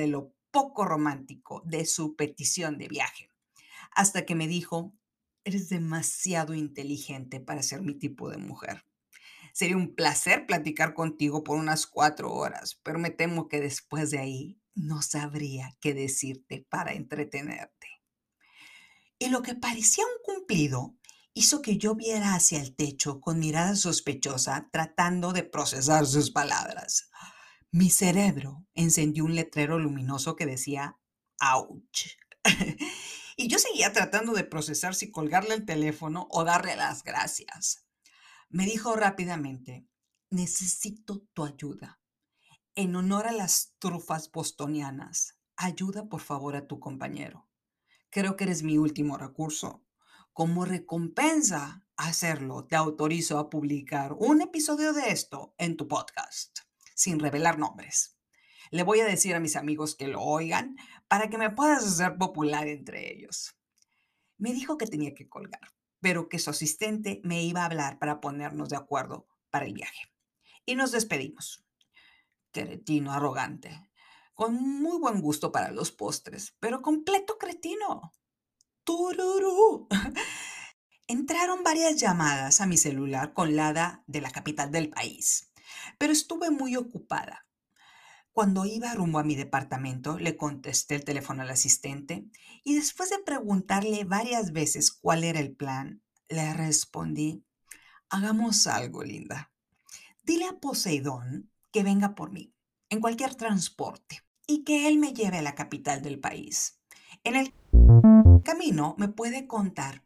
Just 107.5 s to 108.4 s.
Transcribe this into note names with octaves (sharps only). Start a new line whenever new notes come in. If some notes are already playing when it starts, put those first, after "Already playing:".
A#1
A#2
A3
F2